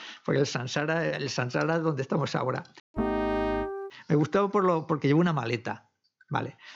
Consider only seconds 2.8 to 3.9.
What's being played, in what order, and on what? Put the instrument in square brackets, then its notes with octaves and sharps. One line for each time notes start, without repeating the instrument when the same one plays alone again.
[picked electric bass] G#1 A3 B3 [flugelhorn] D#4 [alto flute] G4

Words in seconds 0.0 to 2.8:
Porque el Sansara, el Sansara es donde estamos ahora.